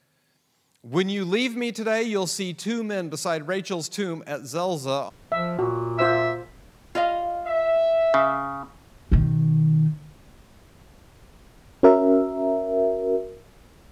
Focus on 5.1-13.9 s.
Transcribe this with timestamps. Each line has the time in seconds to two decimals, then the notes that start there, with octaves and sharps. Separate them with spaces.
5.32 F3 E5
5.59 A#2 F#4
5.99 F4 C5 E5 E6
6.95 F4 D#5 F5
7.46 E5
8.14 C#3
9.12 B2 D#3
11.83 C#4 F#4 A#4 E5